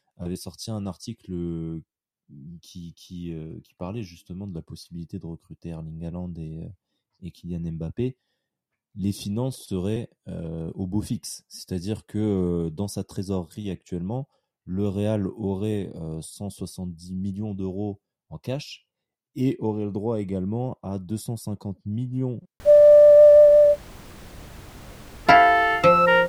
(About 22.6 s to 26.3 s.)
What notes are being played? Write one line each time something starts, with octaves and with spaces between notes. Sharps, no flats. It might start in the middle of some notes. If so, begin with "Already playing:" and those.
D5
E4 G4 A4 F5
F3 E6
A#4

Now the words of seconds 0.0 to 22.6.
avait sorti un article qui qui, qui parlait justement de la possibilité de recruter Erling Haaland et et Kylian Mbappé les finances seraient euh, au beau fixe. C'est-à-dire que euh, dans sa trésorerie actuellement, le Real aurait 170 euh, millions d'euros en cash et aurait le droit également à 250 millions